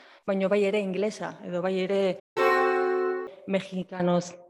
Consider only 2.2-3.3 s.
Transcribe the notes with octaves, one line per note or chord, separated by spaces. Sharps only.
C4 F#4 A4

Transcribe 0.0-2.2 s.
baino bai ere inglesa, edo bai ere